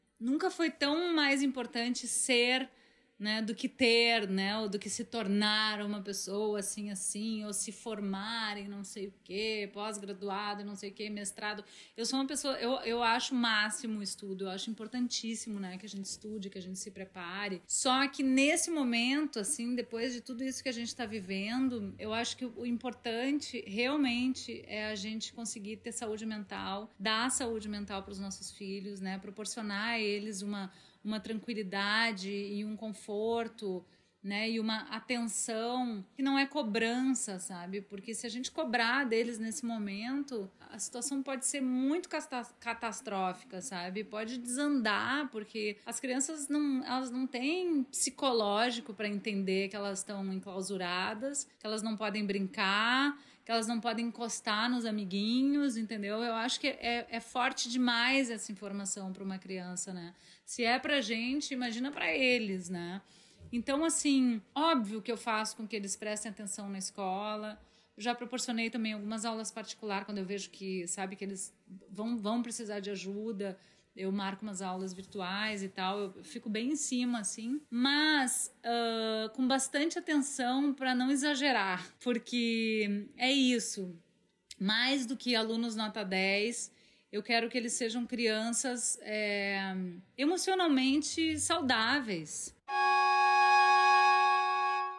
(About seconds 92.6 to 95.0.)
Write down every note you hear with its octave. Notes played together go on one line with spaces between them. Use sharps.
F#4 G#5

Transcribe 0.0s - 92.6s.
nunca foi tão mais importante ser né, do que ter, né, ou do que se tornar uma pessoa assim assim, ou se formar em não sei o que, pós-graduado, não sei o que, mestrado. Eu sou uma pessoa, eu, eu acho máximo o estudo, eu acho importantíssimo, né, que a gente estude, que a gente se prepare. Só que nesse momento, assim, depois de tudo isso que a gente está vivendo, eu acho que o importante realmente é a gente conseguir ter saúde mental, dar saúde mental para os nossos filhos, né, proporcionar a eles uma uma tranquilidade e um conforto, né? E uma atenção que não é cobrança, sabe? Porque se a gente cobrar deles nesse momento, a situação pode ser muito catastrófica, sabe? Pode desandar, porque as crianças não, elas não têm psicológico para entender que elas estão enclausuradas, que elas não podem brincar, que elas não podem encostar nos amiguinhos, entendeu? Eu acho que é, é forte demais essa informação para uma criança, né? Se é pra gente, imagina para eles, né? Então, assim, óbvio que eu faço com que eles prestem atenção na escola. Já proporcionei também algumas aulas particulares quando eu vejo que, sabe, que eles vão, vão precisar de ajuda eu marco umas aulas virtuais e tal, eu fico bem em cima, assim, mas uh, com bastante atenção para não exagerar, porque é isso. Mais do que alunos nota 10, eu quero que eles sejam crianças é, emocionalmente saudáveis.